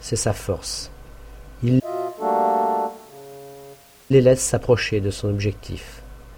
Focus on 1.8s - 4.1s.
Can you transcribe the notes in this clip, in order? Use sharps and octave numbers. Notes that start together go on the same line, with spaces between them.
B2 F4 D#5 E5
G3 A3 A#3 D4 F#4 A4
C#3